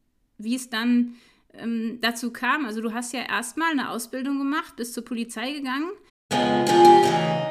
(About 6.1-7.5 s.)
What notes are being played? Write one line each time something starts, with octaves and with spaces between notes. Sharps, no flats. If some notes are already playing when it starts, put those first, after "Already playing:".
F2 C#3 F3 G#3 B3
F2 C#3 F3 G#3 B3 G#4
G4
D2 C#3 E3 D#4